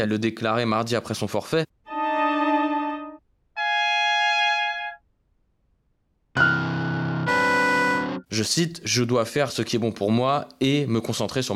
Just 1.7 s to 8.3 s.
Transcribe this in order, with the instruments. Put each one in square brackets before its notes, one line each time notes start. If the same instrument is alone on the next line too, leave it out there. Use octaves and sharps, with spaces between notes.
[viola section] D4 D#4 D#5 A5
[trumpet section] F5 G#5
[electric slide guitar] C3 E3 [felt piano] F6 F#6
[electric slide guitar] F#3 C4 D4 [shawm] B4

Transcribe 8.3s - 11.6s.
Je cite Je dois faire ce qui est bon pour moi et me concentrer sur